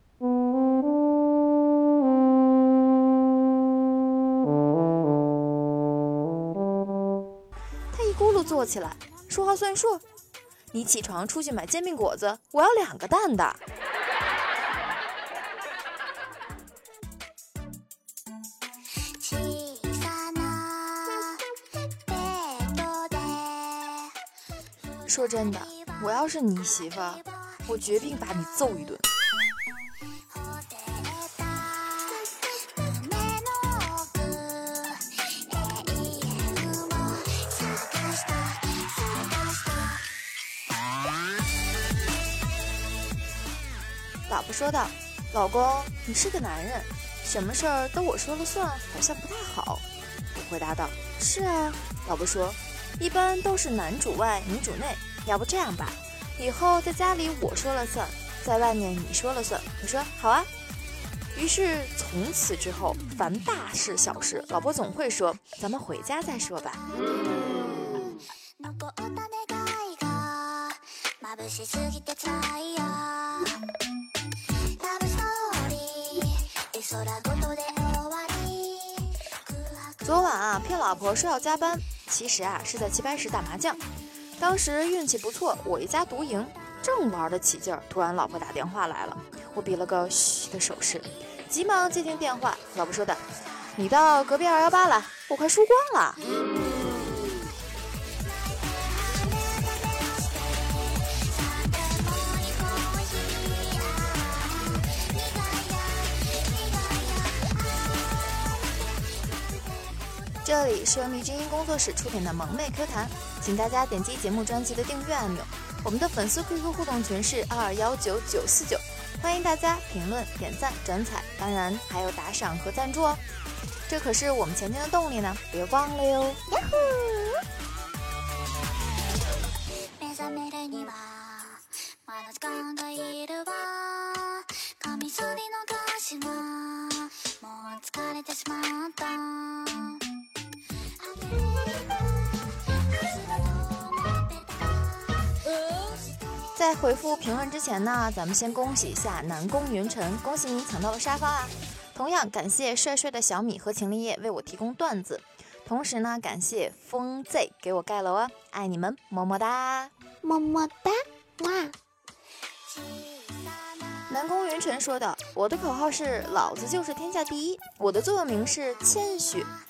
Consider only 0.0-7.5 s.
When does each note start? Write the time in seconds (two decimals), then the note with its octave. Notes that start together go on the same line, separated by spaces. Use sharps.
0.22 B3
0.53 C4
0.83 D4
2.03 C4
4.45 D3
4.74 E3
5.04 D3
6.25 E3
6.55 G3
6.86 G3